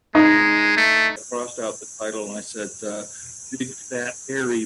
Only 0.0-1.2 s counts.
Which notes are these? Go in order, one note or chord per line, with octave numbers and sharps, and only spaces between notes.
G#3 D#4
A3